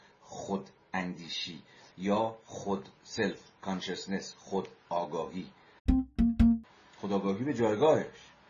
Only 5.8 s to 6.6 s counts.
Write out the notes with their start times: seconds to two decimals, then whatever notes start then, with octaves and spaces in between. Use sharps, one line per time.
5.88 C4
6.19 A#3
6.39 A#3